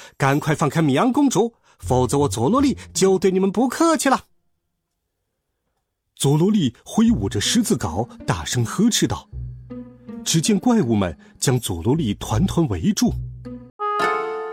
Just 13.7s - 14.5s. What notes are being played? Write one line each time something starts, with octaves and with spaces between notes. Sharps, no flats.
G#4
F4 A4 F#5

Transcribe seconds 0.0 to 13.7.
赶快放开米昂公主，否则我佐罗利就对你们不客气了。佐罗利挥舞着十字镐，大声呵斥道。只见怪物们将佐罗利团团围住，